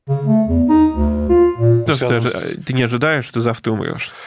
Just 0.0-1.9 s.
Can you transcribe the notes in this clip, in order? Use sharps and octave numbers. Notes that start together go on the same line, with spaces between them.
C#3
A3
E2
D#4
D2
F4
A#2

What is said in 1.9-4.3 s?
ну, то, что с... ты не ожидаешь, что завтра умрешь.